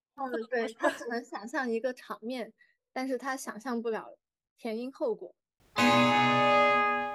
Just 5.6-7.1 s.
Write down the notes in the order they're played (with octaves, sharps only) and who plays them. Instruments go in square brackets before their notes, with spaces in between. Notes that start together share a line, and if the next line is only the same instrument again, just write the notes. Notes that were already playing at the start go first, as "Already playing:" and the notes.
[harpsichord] B3 D#4 G#5 [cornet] G#4 [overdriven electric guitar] D5 C6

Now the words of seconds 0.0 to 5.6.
嗯，对他只能想象一个场面，但是他想象不了前因后果，